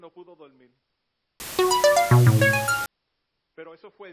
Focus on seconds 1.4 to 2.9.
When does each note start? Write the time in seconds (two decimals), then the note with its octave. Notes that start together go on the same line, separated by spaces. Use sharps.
1.59 F#4
1.71 B5
1.84 D5
1.96 F5
2.11 B2
2.27 A2
2.41 C#5
2.53 G#5
2.68 F6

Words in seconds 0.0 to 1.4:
no pudo dormir,